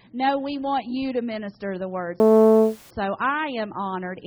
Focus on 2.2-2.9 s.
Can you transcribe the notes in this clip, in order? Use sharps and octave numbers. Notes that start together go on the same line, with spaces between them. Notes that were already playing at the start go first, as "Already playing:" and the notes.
Already playing: A3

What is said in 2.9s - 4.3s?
So I am honored.